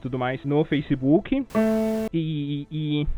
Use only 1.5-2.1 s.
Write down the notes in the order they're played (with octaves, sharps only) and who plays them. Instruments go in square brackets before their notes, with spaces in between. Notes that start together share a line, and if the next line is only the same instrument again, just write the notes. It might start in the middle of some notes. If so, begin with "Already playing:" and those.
[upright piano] A3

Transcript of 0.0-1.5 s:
tudo mais no Facebook.